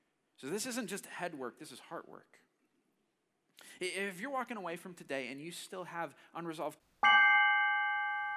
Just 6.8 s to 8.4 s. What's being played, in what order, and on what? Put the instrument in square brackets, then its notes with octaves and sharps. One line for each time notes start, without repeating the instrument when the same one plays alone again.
[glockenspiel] G#5 D6 G6 C7 C#7 F#7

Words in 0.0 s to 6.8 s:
So this isn't just head work, this is heart work. If you're walking away from today and you still have unresolved